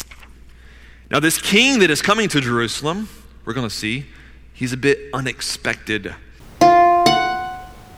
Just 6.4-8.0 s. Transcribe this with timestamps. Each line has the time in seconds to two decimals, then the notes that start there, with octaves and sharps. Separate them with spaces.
6.61 F4
7.06 F#5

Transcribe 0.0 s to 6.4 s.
Now, this king that is coming to Jerusalem, we're going to see, he's a bit unexpected